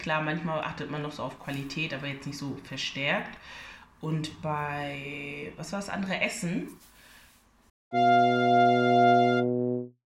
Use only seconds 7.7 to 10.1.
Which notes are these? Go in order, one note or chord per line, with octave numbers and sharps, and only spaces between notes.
B2 F5